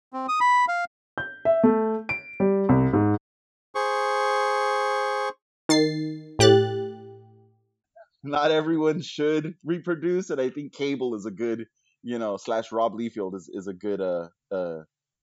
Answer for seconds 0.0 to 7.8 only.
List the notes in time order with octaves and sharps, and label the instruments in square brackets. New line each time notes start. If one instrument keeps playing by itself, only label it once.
[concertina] C4
D#6
B5
F5
[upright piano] G6
E5
A3
D7
G3
C2
G#2
[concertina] G#4 C5 C#6
[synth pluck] D#3 A6 C7
A2 G4 F#6 A6